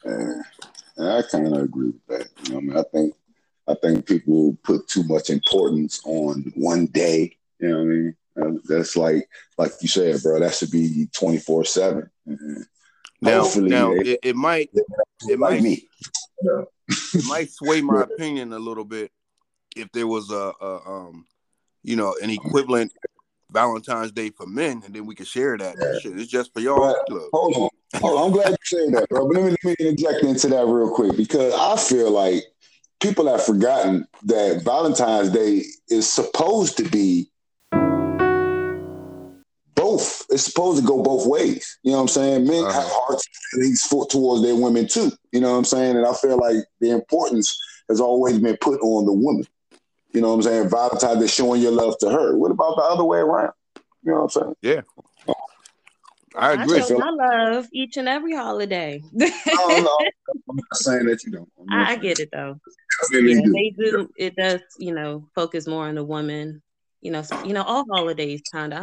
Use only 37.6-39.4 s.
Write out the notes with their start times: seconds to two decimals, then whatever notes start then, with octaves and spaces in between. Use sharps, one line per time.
37.72 F#1 F#2 D#3 F#3 C#4 E4
38.19 F#4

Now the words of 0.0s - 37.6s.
And, I kind of agree with that. You know, I mean, I think I think people put too much importance on one day. You know what I mean? Uh, that's like like you said, bro. That should be twenty four seven. Now, Hopefully, now they, it, it, might it might me. it might sway my opinion a little bit if there was a, a um you know an equivalent Valentine's Day for men, and then we could share that. Yeah. Shit, it's just for y'all. hold on, on. I'm glad you said that, bro. But let me, let me inject into that real quick because I feel like people have forgotten that Valentine's Day is supposed to be